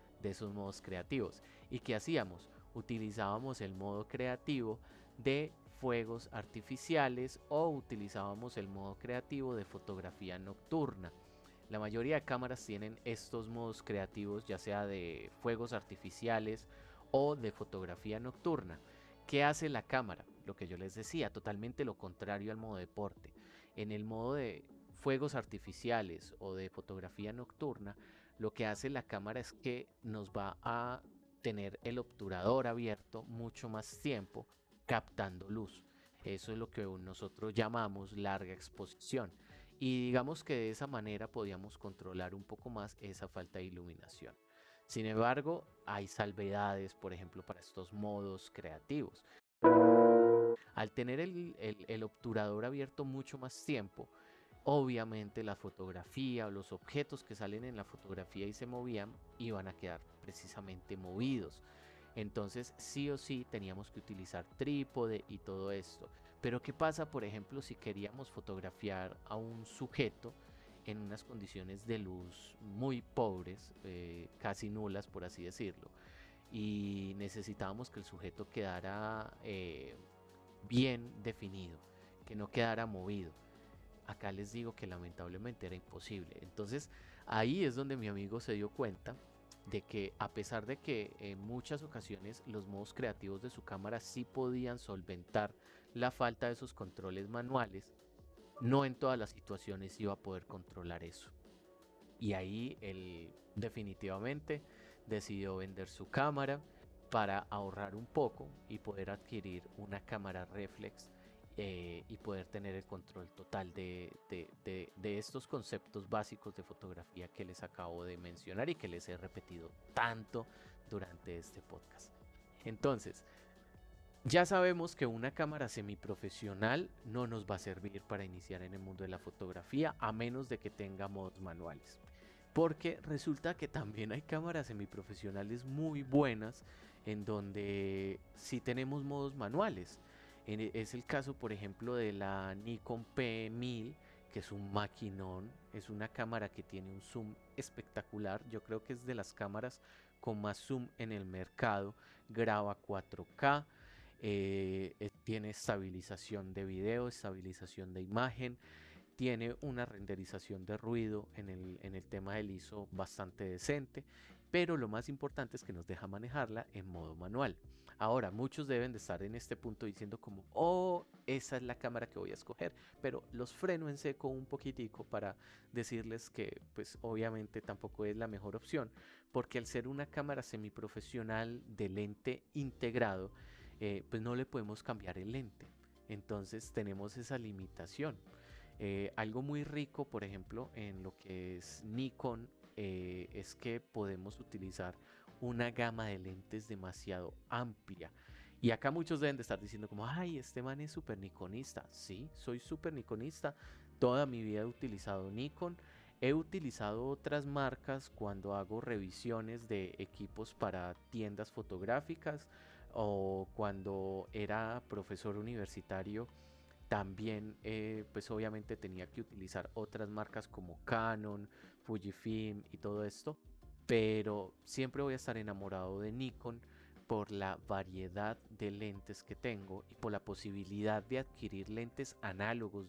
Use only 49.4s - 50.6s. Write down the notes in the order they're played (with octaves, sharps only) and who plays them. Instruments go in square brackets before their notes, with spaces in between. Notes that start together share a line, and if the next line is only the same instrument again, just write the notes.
[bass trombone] A#2 [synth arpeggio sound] E4 B4 [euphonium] A#4